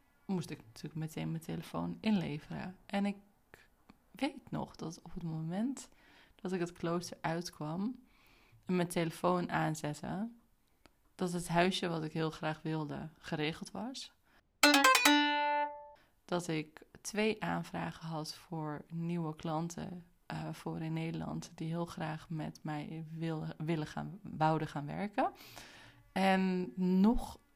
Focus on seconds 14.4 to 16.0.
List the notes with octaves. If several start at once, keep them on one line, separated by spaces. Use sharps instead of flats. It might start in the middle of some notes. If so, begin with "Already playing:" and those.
D4
C#4
C5
B4
D4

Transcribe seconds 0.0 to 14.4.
moest ik natuurlijk meteen mijn telefoon inleveren. En ik weet nog dat op het moment dat ik het klooster uitkwam en mijn telefoon aanzette, dat het huisje wat ik heel graag wilde geregeld was.